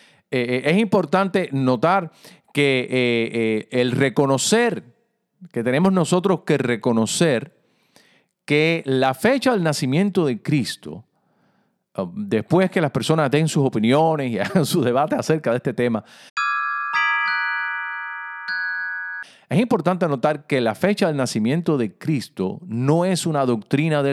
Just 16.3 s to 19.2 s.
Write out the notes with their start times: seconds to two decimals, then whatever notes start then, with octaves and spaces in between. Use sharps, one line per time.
16.37 D6 E6 F6 G#6 D#7
16.93 A#5 D#6 G#6 B6 D7 F#7
17.26 F#6 G#6
18.48 F#6 G#6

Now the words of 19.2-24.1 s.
Es importante notar que la fecha del nacimiento de Cristo no es una doctrina de